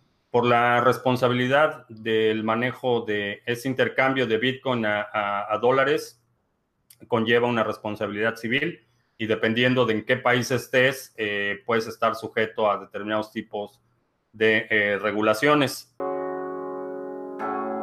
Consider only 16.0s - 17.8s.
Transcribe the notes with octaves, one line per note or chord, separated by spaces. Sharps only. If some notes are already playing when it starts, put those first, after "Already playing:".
Already playing: F#2 E3 G#3 C#4 F#4 G#4
A2 F#3 C#4 E4 G#4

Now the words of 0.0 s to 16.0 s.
Por la responsabilidad del manejo de ese intercambio de Bitcoin a, dólares, conlleva una responsabilidad civil y dependiendo de en qué país estés, eh, puedes estar sujeto a determinados tipos de eh, regulaciones.